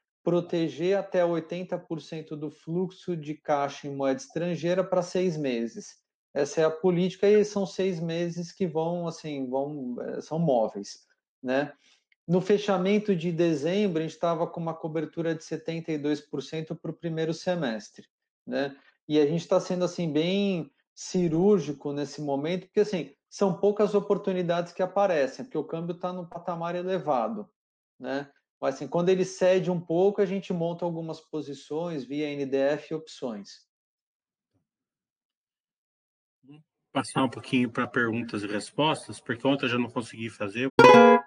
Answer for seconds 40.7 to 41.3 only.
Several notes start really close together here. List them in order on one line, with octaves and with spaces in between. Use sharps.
A#4 B4 G#4 A#3